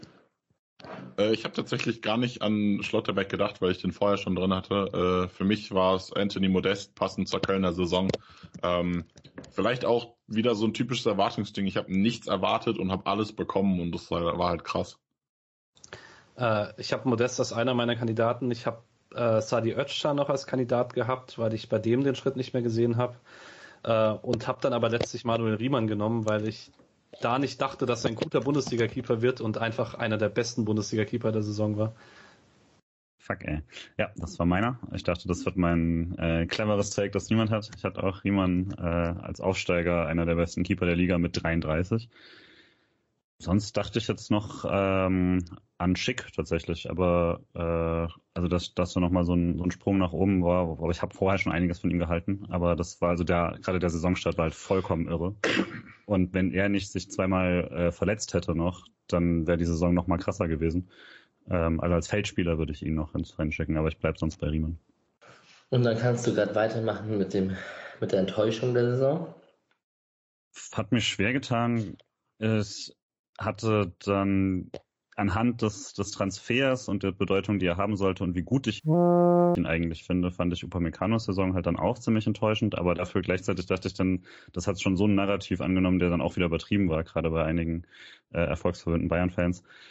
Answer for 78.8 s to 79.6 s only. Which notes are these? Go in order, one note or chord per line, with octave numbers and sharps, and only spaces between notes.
D#3
F3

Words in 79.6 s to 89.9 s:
ihn eigentlich finde, fand ich Upamecano's Saison halt dann auch ziemlich enttäuschend, aber dafür gleichzeitig dachte ich dann, das hat schon so ein Narrativ angenommen, der dann auch wieder übertrieben war, gerade bei einigen äh, erfolgsverwöhnten Bayern-Fans.